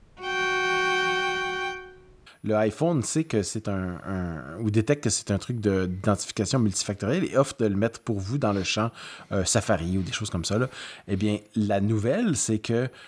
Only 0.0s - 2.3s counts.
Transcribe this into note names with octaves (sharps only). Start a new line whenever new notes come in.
F#4 G5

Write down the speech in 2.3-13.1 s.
le iPhone sait que c'est un, ou détecte que c'est un truc d'identification multifactorielle et offre de le mettre pour vous dans le champ Safari ou des choses comme ça. Là. Eh bien, la nouvelle, c'est que